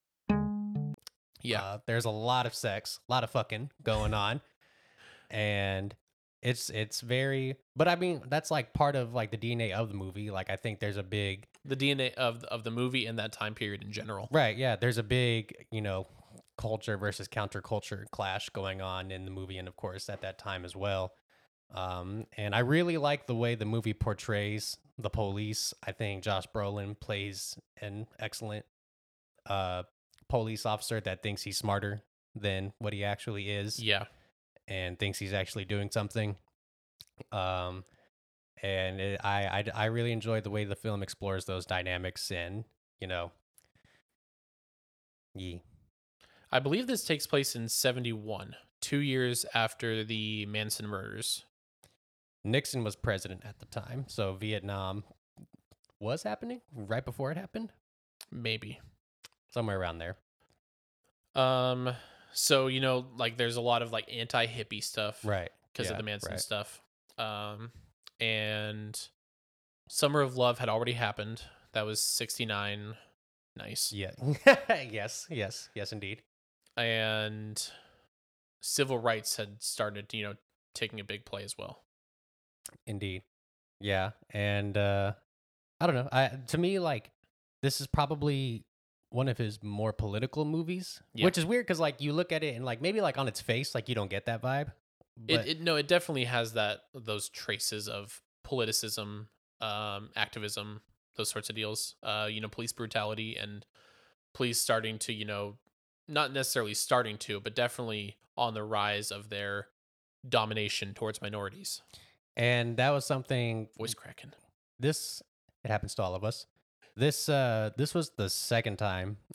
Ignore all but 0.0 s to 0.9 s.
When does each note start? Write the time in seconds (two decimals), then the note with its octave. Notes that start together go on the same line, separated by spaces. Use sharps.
0.29 D#2 D3 G#3
0.75 D3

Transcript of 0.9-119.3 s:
yeah, Uh, there's a lot of sex, a lot of fucking going on, and it's it's very. But I mean, that's like part of like the DNA of the movie. Like I think there's a big the DNA of of the movie in that time period in general. right. Yeah, there's a big you know culture versus counterculture clash going on in the movie, and of course at that time as well. Um, and I really like the way the movie portrays the police. I think Josh Brolin plays an excellent uh police officer that thinks he's smarter than what he actually is Yeah, and thinks he's actually doing something. Um, and it, I, I I really enjoyed the way the film explores those dynamics and you know, yeah, I believe this takes place in '71, two years after the Manson murders. Nixon was president at the time, so Vietnam was happening right before it happened, Maybe. somewhere around there. Um. So you know, like, there's a lot of like anti-hippie stuff, Right. because of the Manson right. stuff. Um, and Summer of Love had already happened. That was '69. Nice. Yeah. yes. Yes. Yes, indeed. and civil rights had started, you know, taking a big play as well. Indeed. Yeah. And uh I don't know. I to me like this is probably one of his more political movies, Yeah. which is weird cuz like you look at it and like maybe like on its face like you don't get that vibe. But it, it no, it definitely has that those traces of politicism, um, activism, those sorts of deals. Uh, you know, police brutality and police starting to, you know, not necessarily starting to, but definitely on the rise of their domination towards minorities. and that was something Voice cracking. this it happens to all of us. This uh this was the second time